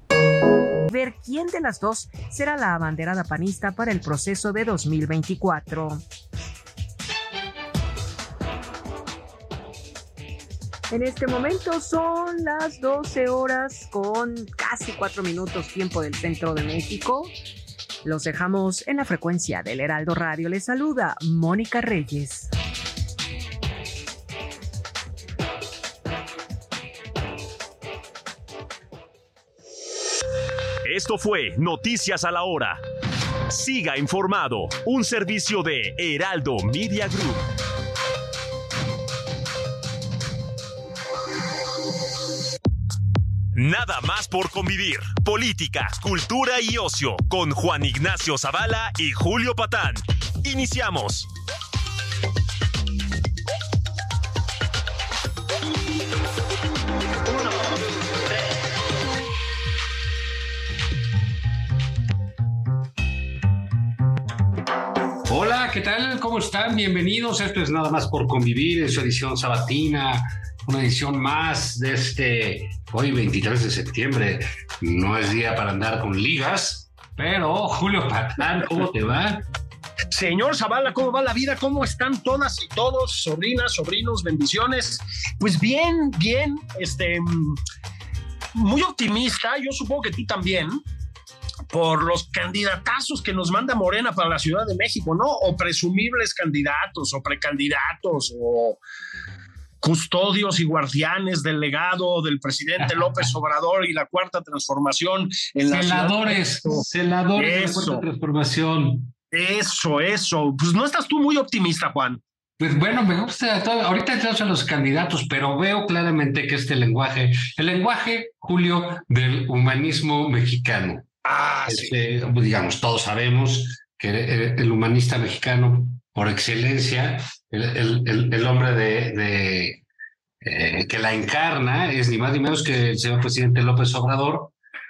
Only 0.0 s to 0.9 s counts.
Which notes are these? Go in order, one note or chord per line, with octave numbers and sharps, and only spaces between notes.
D#3 C#5
G#3 B3 E4 G#4
D#3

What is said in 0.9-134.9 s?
ver quién de las dos será la abanderada panista para el proceso de 2024. En este momento son las 12 horas con casi 4 minutos tiempo del centro de México. Los dejamos en la frecuencia del Heraldo Radio. Les saluda Mónica Reyes. Esto fue Noticias a la Hora. Siga informado, un servicio de Heraldo Media Group. Nada más por convivir. Política, cultura y ocio con Juan Ignacio Zavala y Julio Patán. Iniciamos. Hola, ¿qué tal? ¿Cómo están? Bienvenidos. Esto es nada más por convivir en su edición sabatina, una edición más de este Hoy 23 de septiembre no es día para andar con ligas, pero Julio Patán, ¿cómo te va? Señor Zavala, ¿cómo va la vida? ¿Cómo están todas y todos? Sobrinas, sobrinos, bendiciones. Pues bien, bien, este, muy optimista, yo supongo que tú también, por los candidatazos que nos manda Morena para la Ciudad de México, ¿no? O presumibles candidatos, o precandidatos, o custodios y guardianes del legado del presidente López Obrador y la cuarta transformación en la celadores, celadores de la cuarta transformación. Eso, eso. Pues no estás tú muy optimista, Juan. Pues bueno, me gusta, ahorita entramos a los candidatos, pero veo claramente que este lenguaje, el lenguaje, Julio, del humanismo mexicano. Ah, este, Digamos, todos sabemos que el, humanista mexicano, por excelencia, el, el, hombre de, de eh, que la encarna es ni más ni menos que el señor presidente López Obrador,